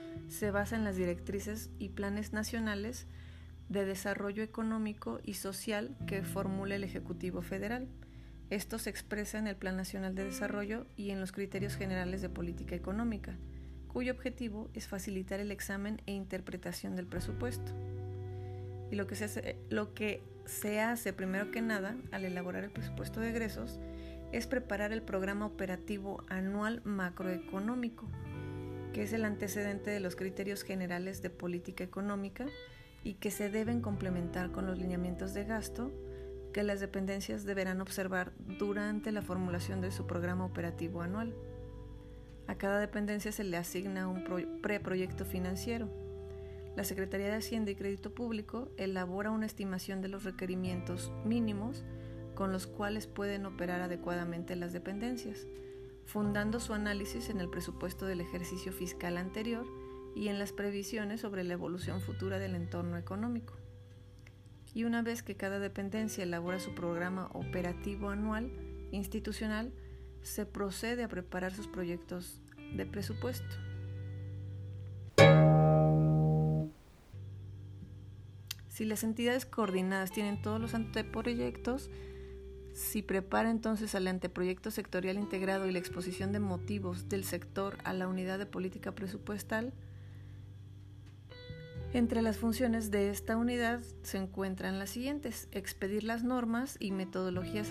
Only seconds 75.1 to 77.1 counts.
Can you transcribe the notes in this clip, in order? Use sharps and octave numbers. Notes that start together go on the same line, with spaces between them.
D#2 D#3 C#5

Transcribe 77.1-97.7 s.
Si las entidades coordinadas tienen todos los anteproyectos, si prepara entonces al anteproyecto sectorial integrado y la exposición de motivos del sector a la unidad de política presupuestal, entre las funciones de esta unidad se encuentran las siguientes, expedir las normas y metodologías